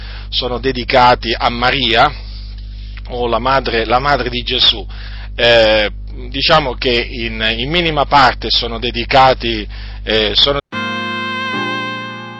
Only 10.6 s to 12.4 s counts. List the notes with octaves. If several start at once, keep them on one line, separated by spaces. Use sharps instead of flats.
G#2 F3 A#3 F4 C5
A#2 F3 G#3 D4 G4